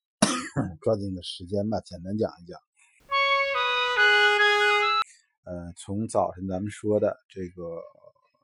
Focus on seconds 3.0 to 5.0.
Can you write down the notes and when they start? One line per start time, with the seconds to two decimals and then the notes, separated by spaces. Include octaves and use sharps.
3.11 C#5 C#6
3.55 B4 D#6
3.97 G#4 F#6
4.39 G#4 G#6
4.60 F#6
4.70 D#6
4.81 E6